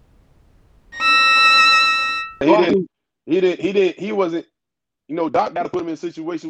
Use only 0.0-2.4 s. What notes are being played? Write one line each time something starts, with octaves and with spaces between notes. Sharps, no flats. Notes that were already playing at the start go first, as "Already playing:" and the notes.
E6 A#6